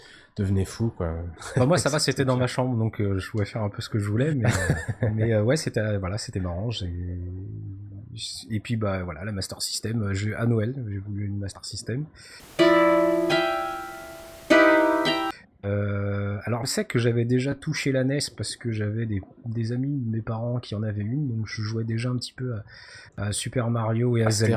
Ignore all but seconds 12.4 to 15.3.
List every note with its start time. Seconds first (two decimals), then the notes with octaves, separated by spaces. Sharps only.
12.59 F3 E4 D5
13.30 E5 F5 G5 G#5
14.50 D#4 E4 G4 B4
15.05 E5 G5 A#5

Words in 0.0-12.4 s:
devenaient fous quoi. Bah, moi ça va, c'était dans ma chambre donc euh, je pouvais faire un peu ce que je voulais, mais, euh, mais euh, ouais c'était voilà c'était marrant. Et puis bah voilà la Master System, à Noël j'ai voulu une Master System.